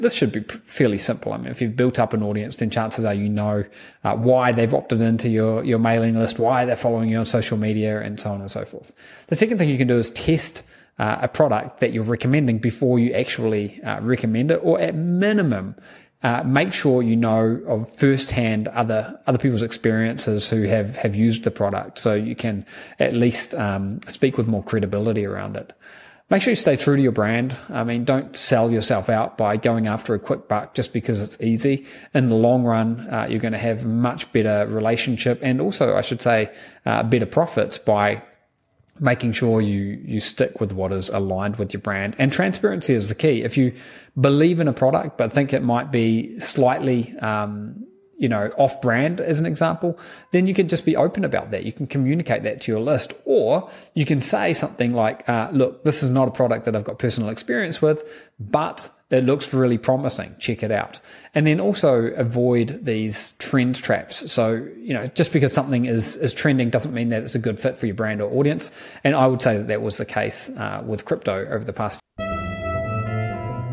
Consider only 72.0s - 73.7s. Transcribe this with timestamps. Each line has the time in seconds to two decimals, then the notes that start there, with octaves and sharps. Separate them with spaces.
72.18 G2 E5
72.31 E2
72.41 F2
72.62 G2 E5
72.74 B2
72.85 A2
73.05 A2 F4
73.30 G2
73.35 A2 E4
73.49 B2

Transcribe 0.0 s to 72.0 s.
This should be fairly simple. I mean, if you've built up an audience, then chances are you know uh, why they've opted into your your mailing list, why they're following you on social media, and so on and so forth. The second thing you can do is test uh, a product that you're recommending before you actually uh, recommend it, or at minimum. Uh, make sure you know of firsthand other other people's experiences who have have used the product, so you can at least um, speak with more credibility around it make sure you stay true to your brand. I mean, don't sell yourself out by going after a quick buck just because it's easy. In the long run, uh, you're going to have much better relationship and also, I should say, uh, better profits by making sure you you stick with what is aligned with your brand and transparency is the key if you believe in a product but think it might be slightly um, you know, off brand as an example, then you can just be open about that. You can communicate that to your list, or you can say something like, uh, look, this is not a product that I've got personal experience with, but it looks really promising. Check it out. And then also avoid these trend traps. So, you know, just because something is, is trending doesn't mean that it's a good fit for your brand or audience. And I would say that that was the case uh, with crypto over the past